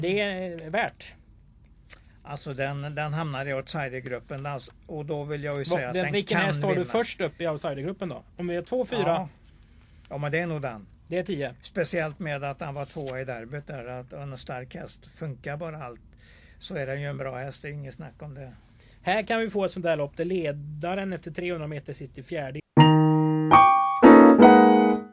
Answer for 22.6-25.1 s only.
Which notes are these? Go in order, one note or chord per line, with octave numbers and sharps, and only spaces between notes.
D#3 A#5 F7
G5 C#6 D6
A#3 C#4 D#4 F4 A4 B4
G#3 A#3 D#4 B4 F#5